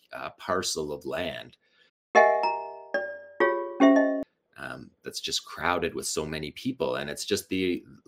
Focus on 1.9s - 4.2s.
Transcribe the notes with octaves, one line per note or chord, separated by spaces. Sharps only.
G4 A#4 D#5 E5 F#5 G#5
A#5
D5
F4 G4 G#4 C#5
C#4 G4 C5 E5
D#5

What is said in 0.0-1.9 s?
uh, parcel of land